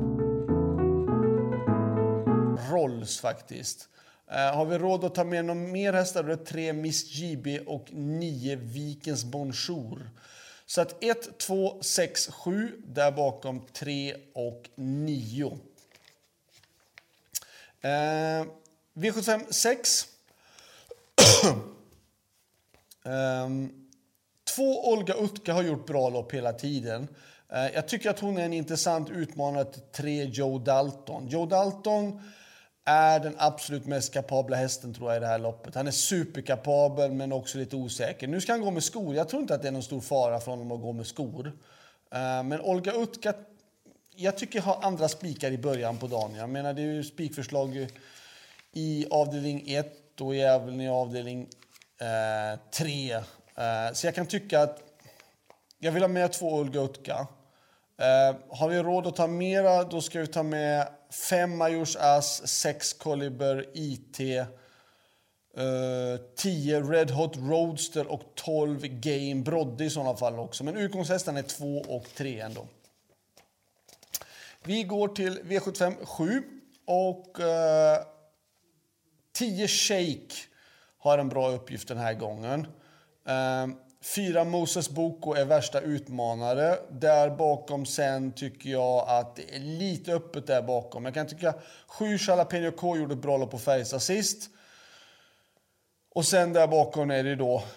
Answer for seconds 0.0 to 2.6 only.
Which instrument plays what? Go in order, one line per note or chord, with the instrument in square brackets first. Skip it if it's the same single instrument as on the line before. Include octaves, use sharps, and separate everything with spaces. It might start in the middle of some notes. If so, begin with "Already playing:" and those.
Already playing: [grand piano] C#2 B2 A3
A4
E2 C#3 E3 B3 A4
F#4
B2 A3 G#4
A4
B4
B4
A2 G#3 B3 G#4
A4
B2 A3 G#4